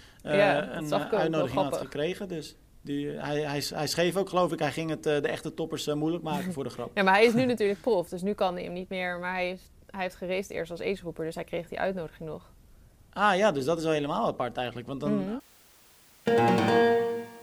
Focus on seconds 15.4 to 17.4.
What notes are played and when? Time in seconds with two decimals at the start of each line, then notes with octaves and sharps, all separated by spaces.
16.27 A#3
16.38 A#2
16.48 F#3
16.58 A2
16.68 A#3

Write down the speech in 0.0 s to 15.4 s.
eh, Ja, een uitnodiging had gekregen. Dus die, hij, hij, hij schreef ook, geloof ik, hij ging het de echte toppers moeilijk maken voor de grap. Ja, maar hij is nu natuurlijk prof, dus nu kan hij hem niet meer. Maar hij heeft, hij heeft geraced eerst als acegroeper, dus hij kreeg die uitnodiging nog. Ah ja, dus dat is wel helemaal apart eigenlijk. Want dan Mhm.